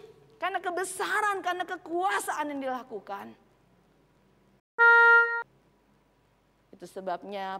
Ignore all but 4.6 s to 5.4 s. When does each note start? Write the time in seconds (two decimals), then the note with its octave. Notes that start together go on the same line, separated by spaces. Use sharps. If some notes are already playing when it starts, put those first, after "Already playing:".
4.79 A#4